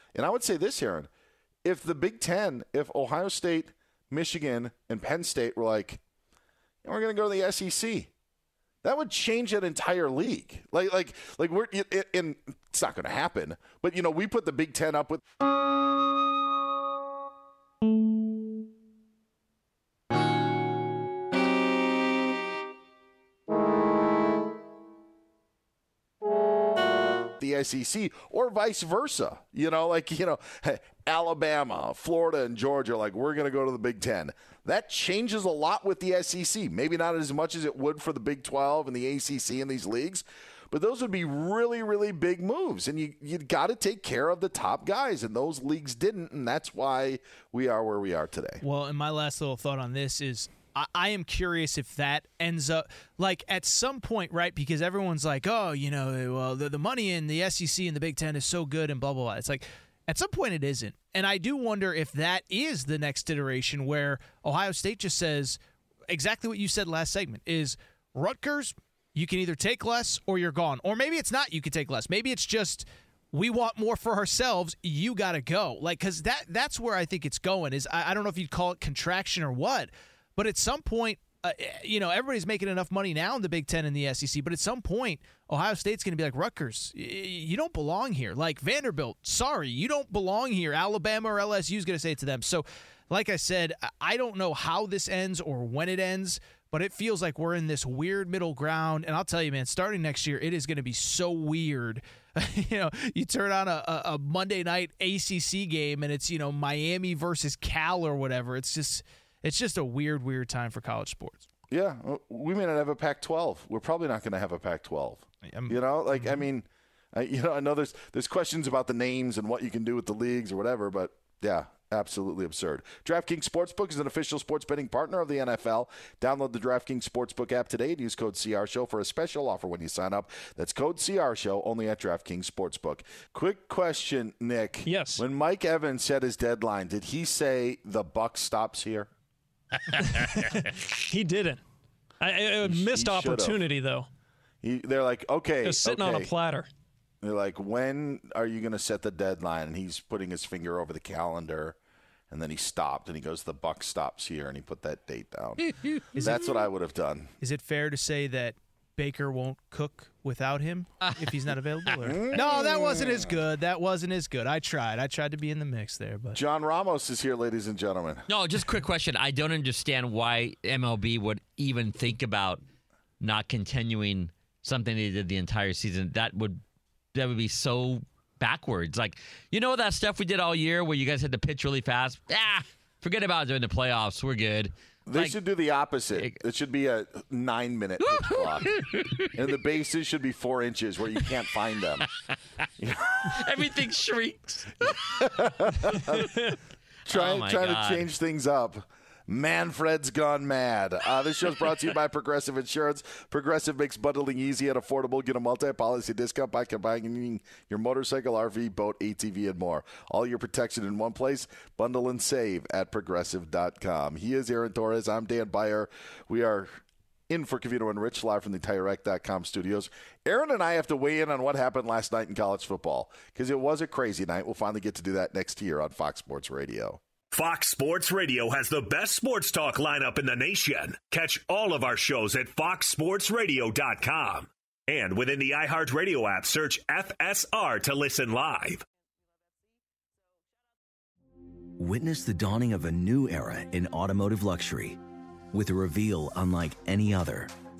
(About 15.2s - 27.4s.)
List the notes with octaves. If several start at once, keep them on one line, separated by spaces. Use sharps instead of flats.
C#4 D#6
A3
A#2 D#3 C#4 F#4
F#3 C4 D#4 G4
D#3 G#3 A3 E4
G3 A3 G#4
A#2 F#4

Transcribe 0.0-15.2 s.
And I would say this, Aaron, if the Big Ten, if Ohio State, Michigan, and Penn State were like, we're going to go to the SEC, that would change that entire league. Like, like, like we're in. It's not going to happen, but you know, we put the Big Ten up with